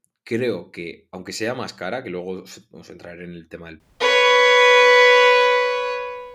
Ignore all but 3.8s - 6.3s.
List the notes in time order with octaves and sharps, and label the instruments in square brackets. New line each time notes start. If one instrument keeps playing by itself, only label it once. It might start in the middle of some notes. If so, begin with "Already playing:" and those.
[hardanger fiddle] B4 C#5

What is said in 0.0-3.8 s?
creo que, aunque sea más cara, que luego vamos a entrar en el tema del